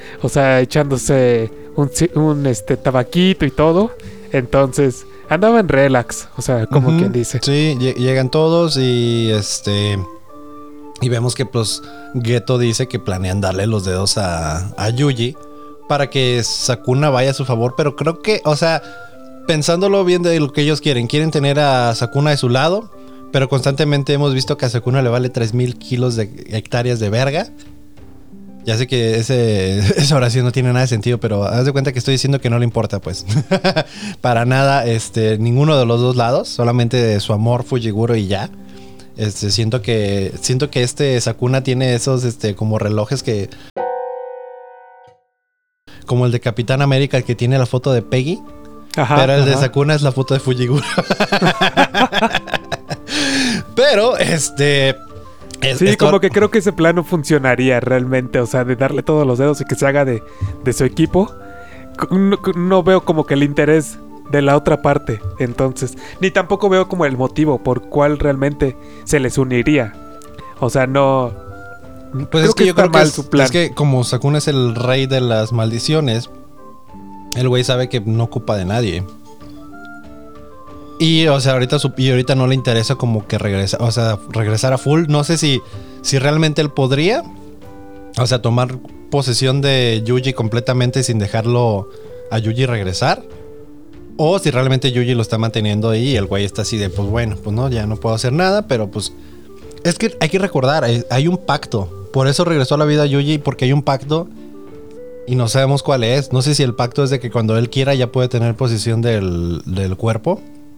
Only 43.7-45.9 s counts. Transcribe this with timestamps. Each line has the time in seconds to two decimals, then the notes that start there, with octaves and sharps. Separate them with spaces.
43.76 B4 C5 F#5 G5 A5 A#5